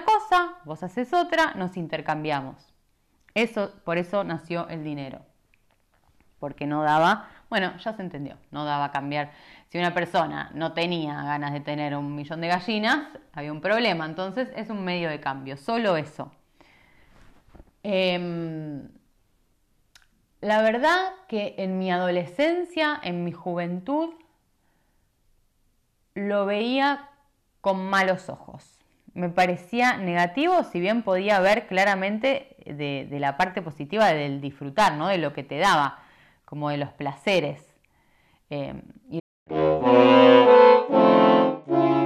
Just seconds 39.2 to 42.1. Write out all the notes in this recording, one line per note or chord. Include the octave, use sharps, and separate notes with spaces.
D#2
B2 B3 C4
A3 B3 B4 C5
D#3 F3 A3 C4 C#4 E4
C#3 E4 F4